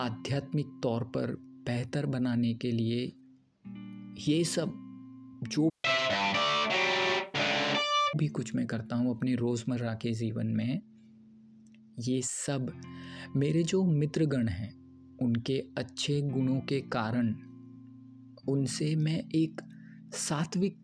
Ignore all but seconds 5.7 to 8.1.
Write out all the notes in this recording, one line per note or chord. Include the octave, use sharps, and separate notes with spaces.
C5 E5
G2
A3 D5
F#3 G3
C#2 D3
D5